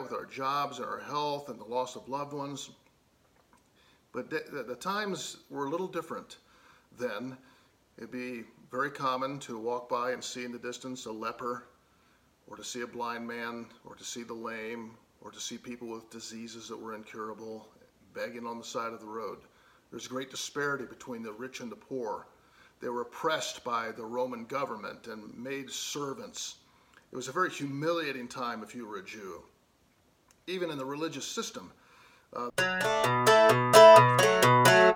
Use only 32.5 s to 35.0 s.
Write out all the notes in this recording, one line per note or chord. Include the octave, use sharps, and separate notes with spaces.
F#3
A3 D4
B2
A3 E4 A4
B2
A3 E4 A4
B2
F#3 A3
B2
F#3 A3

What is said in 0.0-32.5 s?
with our jobs and our health and the loss of loved ones. But the, the times were a little different then. It'd be very common to walk by and see in the distance a leper, or to see a blind man, or to see the lame, or to see people with diseases that were incurable begging on the side of the road. There's great disparity between the rich and the poor. They were oppressed by the Roman government and made servants. It was a very humiliating time if you were a Jew. Even in the religious system, uh,